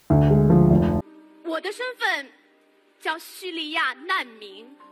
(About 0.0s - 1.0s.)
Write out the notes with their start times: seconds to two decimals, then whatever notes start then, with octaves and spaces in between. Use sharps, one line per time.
0.10 D2
0.30 G#3
0.50 F3
0.70 F1